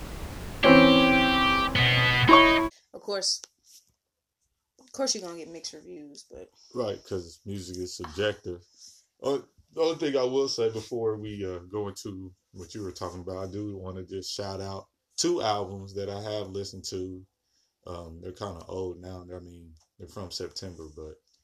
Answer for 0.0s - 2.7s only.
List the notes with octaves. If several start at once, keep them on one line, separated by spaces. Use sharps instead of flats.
E3 C4 C#4 G4
B2 B3
D#4 E4 C#5 C#6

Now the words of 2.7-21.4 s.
of course, of course you're gonna get mixed reviews, but right? Because music is subjective. Oh, the only thing I will say before we uh, go into what you were talking about, I do want to just shout out two albums that I have listened to. Um, they're kind of old now. I mean, they're from September, but